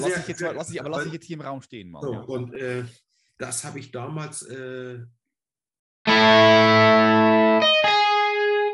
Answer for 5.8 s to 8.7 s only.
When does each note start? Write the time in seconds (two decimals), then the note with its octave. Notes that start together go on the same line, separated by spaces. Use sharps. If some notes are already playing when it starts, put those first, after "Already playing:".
6.08 A3 E4
7.62 D#5
7.84 G#4 G#5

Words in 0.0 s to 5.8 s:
Lass, ich jetzt mal, lass ich, aber lass ich jetzt hier im Raum stehen. Mal, so, ja. Und äh, das habe ich damals, äh,